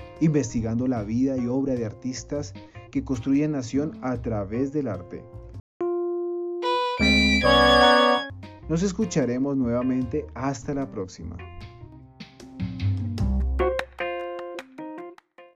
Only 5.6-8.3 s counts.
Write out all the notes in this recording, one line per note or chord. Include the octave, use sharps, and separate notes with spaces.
F4
B4
D2 G#3 C4 B6 D7
C2 B3 C#4 C#5 D5 G#6
F#5 A#5 F#6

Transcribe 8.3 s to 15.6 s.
Nos escucharemos nuevamente hasta la próxima.